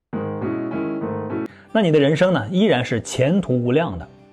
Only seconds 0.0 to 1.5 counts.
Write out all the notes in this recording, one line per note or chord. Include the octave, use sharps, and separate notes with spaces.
G#2 D#3 G#3
B2 G#3 C#4 E4
D#3 G#3 C#4 E4
G#2 D#3 A3
B2 A3 C#4 E4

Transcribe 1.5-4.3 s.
那你的人生呢，依然是前途无量的。